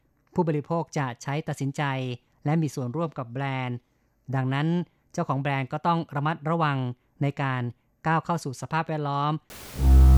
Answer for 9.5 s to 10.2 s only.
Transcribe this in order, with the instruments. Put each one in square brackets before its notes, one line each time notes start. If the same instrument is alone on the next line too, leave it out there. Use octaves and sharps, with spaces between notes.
[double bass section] C2